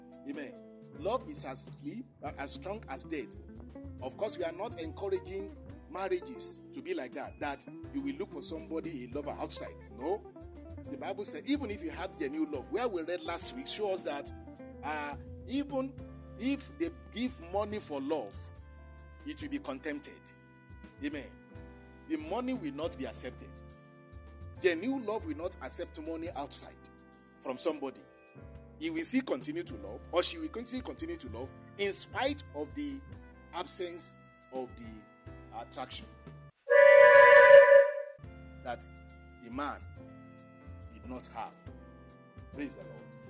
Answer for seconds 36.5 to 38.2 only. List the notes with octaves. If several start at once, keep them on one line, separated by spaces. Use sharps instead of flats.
B4 C#5 D5